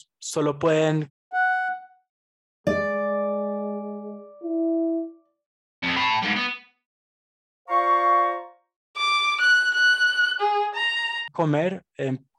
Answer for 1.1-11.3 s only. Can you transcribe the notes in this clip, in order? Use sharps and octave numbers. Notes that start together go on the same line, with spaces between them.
F#5
G#3 D5
E4
F2 C4
A5 B5
G#2 G3
B3
F4 C5 D5 F5 A#5 C#6
D6
F#6
F#6
G#4
A#5